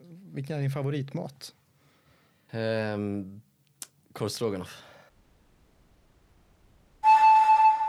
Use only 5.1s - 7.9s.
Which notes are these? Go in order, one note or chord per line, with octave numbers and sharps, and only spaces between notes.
A5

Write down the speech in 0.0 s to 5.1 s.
vilken är din favoritmat? Um, Korvstroganoff.